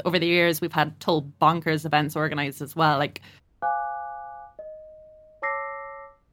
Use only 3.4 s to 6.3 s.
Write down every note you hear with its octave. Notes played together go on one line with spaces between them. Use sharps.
C5 F5 G#5 D6 F#6
D#5
C#5 A5 D6 E6 A#6 C7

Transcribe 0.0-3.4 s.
Over the years, we've had total bonkers events organized as well, like